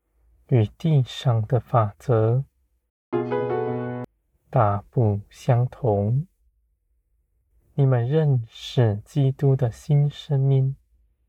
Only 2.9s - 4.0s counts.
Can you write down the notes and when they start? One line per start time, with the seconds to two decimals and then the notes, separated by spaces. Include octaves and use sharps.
3.13 B2 F4 G#4
3.31 G#4 B4
3.40 B2
3.49 F#4 A4
3.67 B2